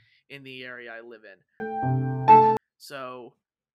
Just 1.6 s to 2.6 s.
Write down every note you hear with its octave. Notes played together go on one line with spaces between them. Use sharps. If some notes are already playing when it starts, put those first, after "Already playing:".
Already playing: A3 G5
C3
A3 A5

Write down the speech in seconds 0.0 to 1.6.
in the area I live in.